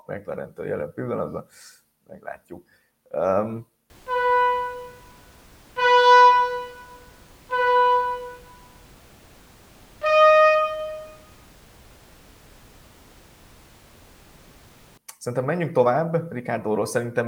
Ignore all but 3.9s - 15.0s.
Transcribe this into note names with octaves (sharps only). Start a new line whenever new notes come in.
B4
B4
B4
D#5